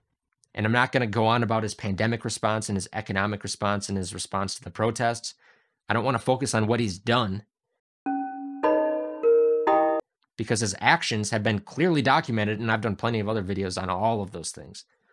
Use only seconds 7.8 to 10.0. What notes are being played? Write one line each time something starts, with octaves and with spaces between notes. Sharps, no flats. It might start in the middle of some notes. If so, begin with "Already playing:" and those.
C#4
D#4 A4 B4 C#5 D#5 B5
A#4
E4 G4 D#5 G5 B5 D#6